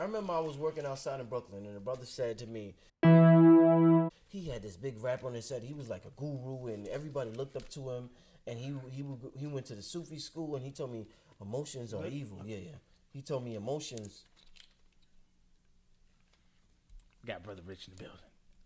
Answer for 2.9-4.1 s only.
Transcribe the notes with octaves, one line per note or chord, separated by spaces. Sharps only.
E3 E4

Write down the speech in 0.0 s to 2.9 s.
I remember I was working outside in Brooklyn, and a brother said to me,